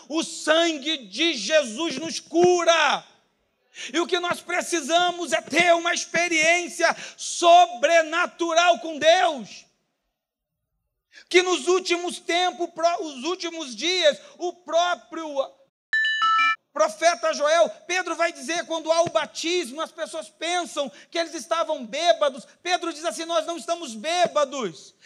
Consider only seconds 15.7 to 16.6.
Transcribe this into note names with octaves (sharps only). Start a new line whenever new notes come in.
A6
F#7
E6
D7